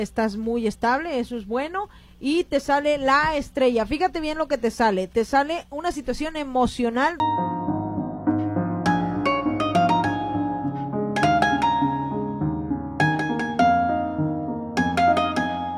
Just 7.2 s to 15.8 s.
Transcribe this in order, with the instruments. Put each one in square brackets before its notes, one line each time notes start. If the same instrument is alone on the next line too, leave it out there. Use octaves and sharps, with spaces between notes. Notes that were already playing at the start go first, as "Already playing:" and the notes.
Already playing: [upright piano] G#2 [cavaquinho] A#5
[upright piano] F3
G#1
G#1
G#2
F3
[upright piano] A#1 [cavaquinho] G#5
[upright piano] A#1
[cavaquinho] C#5
[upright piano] G#2
[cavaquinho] D#5
[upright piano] F3 [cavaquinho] F5
[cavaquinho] A#5
[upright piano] A#1 [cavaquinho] G#5
[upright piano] A#1
C#3
G#3
[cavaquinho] G#5
[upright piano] D#2 [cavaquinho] F5
[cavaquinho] G#5
[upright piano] C#4
[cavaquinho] A#5
[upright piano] C#3
G#3
D#2
C#4
[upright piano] D#3 [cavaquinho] G#5
[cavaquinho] G#5
[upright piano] A#3
[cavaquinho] G#5
[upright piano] F2 [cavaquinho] F5
[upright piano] D#4
D#3
A#3
[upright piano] F2 [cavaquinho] G#5
[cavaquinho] F5
[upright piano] D#4
[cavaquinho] D#5
[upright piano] F2 [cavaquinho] G#5